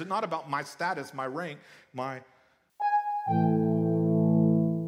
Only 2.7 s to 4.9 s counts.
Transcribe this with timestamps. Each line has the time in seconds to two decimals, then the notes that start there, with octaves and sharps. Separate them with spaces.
2.81 G#5
3.27 A2 E3 A3 G5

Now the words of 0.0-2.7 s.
it not about my status, my rank, my,